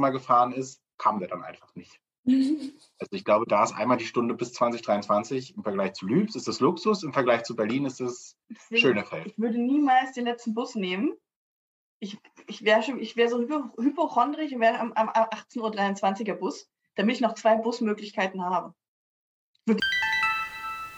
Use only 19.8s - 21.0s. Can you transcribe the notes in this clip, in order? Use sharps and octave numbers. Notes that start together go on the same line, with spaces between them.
G6
B6
A5
B6
E6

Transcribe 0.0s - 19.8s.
Mal gefahren ist, kam der dann einfach nicht. Also ich glaube, da ist einmal die Stunde bis 2023 im Vergleich zu Lübs ist das Luxus, im Vergleich zu Berlin ist es Deswegen, Schönefeld. Ich würde niemals den letzten Bus nehmen. Ich, ich wäre wäre so hypo- hypochondrisch und wäre am, am 18.23 Uhr Bus, damit ich noch zwei Busmöglichkeiten habe. Würde